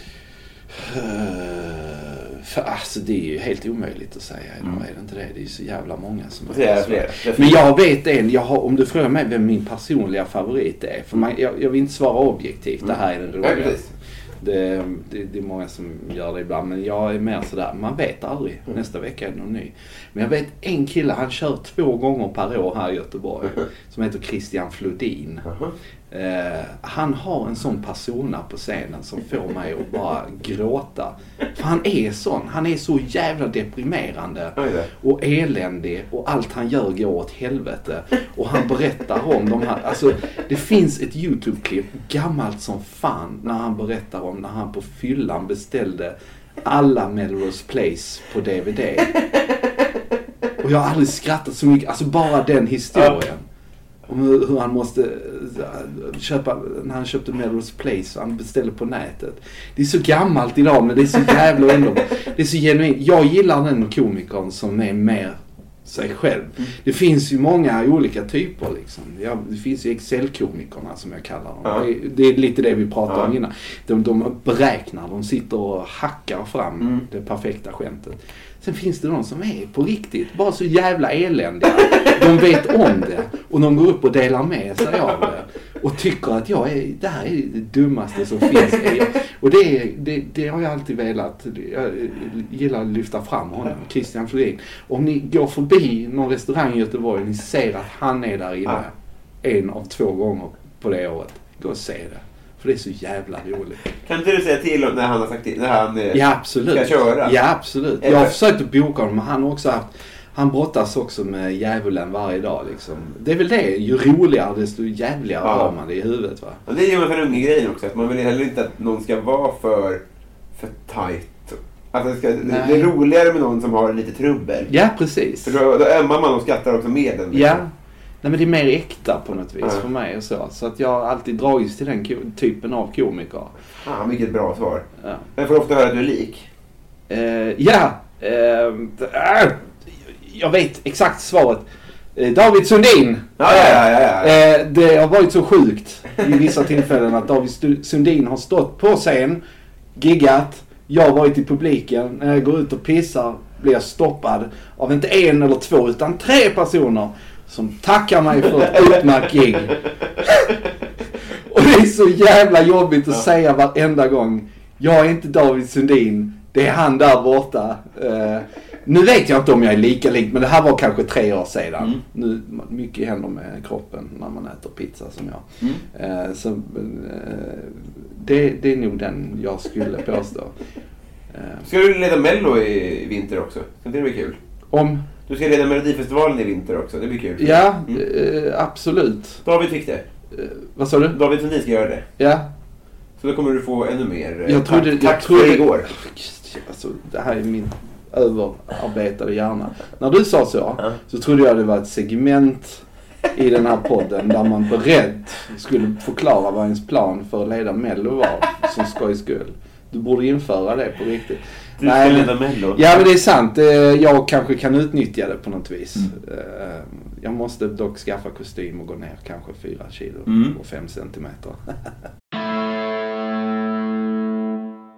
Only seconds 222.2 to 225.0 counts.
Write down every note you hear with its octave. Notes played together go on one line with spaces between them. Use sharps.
A3 E4